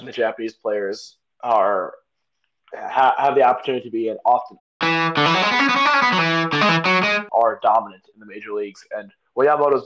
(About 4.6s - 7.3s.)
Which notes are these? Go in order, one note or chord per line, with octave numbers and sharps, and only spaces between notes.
E3
D3
E3
F#3
G#3
B3
C#4
B3
C#4
D4
C#4
B3
F#3
E3
D3
G#3
E3
F#3
G#3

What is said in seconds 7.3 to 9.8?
are dominant in the major leagues. And what Yamamoto's